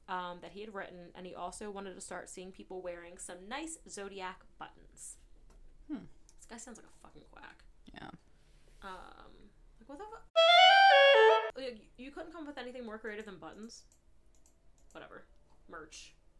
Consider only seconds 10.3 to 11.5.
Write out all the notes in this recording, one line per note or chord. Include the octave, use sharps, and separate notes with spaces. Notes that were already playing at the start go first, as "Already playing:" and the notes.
E5
F5
F#5
G5
C#5
A4
E5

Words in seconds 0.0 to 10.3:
um, that he had written, and he also wanted to start seeing people wearing some nice Zodiac buttons. Hmm. This guy sounds like a fucking quack. Yeah. Um, like what the fuck?